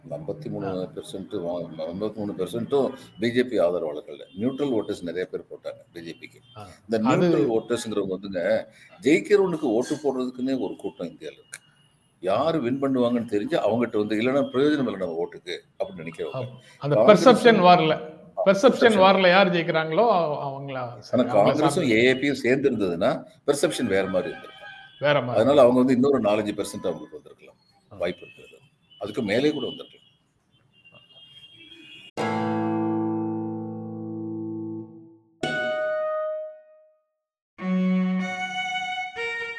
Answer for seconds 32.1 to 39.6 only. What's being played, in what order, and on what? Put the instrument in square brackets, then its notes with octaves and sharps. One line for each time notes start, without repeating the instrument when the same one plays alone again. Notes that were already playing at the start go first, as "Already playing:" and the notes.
[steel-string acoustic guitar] A2 E3 A#3
[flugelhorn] D#5 [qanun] F#5
[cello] F#3
F#5
A#4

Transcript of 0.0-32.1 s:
ஐம்பத்தி மூணு பெர்சென்ட் ஐம்பத்தி மூணு பெர்சென்ட்டும் பிஜேபி ஆதரவாளர்கள் நியூட்ரல் ஓட்டர்ஸ் நிறைய பேர் போட்டாங்க பிஜேபிக்கு. இந்த நியூட்ரல் ஓட்டர்ஸ்ங்கிறவங்க வந்துங்க ஜெயிக்கிறவனுக்கு ஓட்டு போடுறதுக்குன்னே ஒரு கூட்டம் இந்தியாவில் இருக்கு. யார் வின் பண்ணுவாங்கன்னு தெரிஞ்சு அவங்ககிட்ட வந்து இல்லைன்னா பிரயோஜனம் இல்லை நம்ம ஓட்டுக்கு அப்படின்னு நினைக்கிறவங்க. அந்த பெர்செப்ஷன் வார்ல. பெர்செப்ஷன் வார்ல யார் ஜெயிக்கிறாங்களோ அவங்கள ஆனா காங்கிரஸும் ஏஏபியும் சேர்ந்து இருந்ததுன்னா பெர்செப்ஷன் வேற மாதிரி இருந்திருக்கும். வேற மாதிரி. அதனால அவங்க வந்து இன்னொரு நாலஞ்சு பெர்சென்ட் அவங்களுக்கு வந்திருக்கலாம். வாய்ப்பு இருக்கிறது. அதுக்கு மேலே கூட வந்திருக்கலாம்.